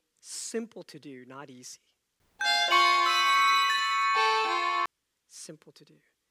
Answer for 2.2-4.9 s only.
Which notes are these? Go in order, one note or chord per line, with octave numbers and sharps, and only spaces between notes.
F5 G#5 G6
F4 C#6 C#7 D#7 F#7
E6 B6 D#7
A6
A4 G5
F4